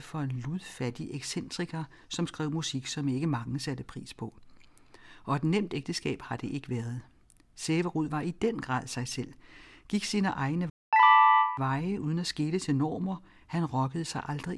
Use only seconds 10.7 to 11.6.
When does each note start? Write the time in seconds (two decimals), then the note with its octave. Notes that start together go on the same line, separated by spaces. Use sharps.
10.93 A5
10.96 B6
10.99 B5
11.03 D6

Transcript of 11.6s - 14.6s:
veje uden at skille til normer, han rokkede sig aldrig